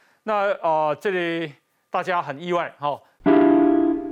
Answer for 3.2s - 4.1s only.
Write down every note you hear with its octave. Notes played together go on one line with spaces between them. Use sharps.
D4 E4 F4 G4 G#4